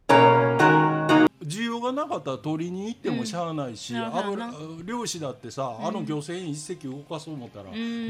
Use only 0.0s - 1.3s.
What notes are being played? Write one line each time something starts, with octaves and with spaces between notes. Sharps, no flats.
B2 A#3 C#4 A#4 C#5
D#3 G#3 C#4 F#4 A#4
D#3 F#3 A#3 D#4 F#4